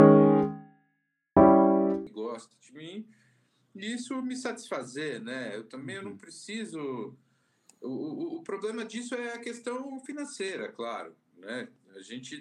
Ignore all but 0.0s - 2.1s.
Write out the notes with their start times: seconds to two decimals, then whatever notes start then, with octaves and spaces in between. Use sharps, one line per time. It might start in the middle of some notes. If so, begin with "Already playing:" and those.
Already playing: D#3 G#3 C#4
1.36 G3 C#4 E4 G4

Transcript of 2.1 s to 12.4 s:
gosta de mim, e isso me satisfazer, né? Eu também eu não uhum. preciso. O, o, o, problema disso é a questão financeira, claro, né? A gente